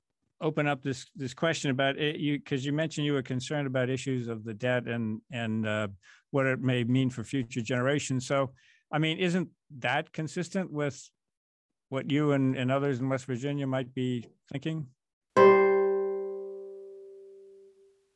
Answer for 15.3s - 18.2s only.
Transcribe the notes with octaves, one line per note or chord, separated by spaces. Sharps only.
G3 C5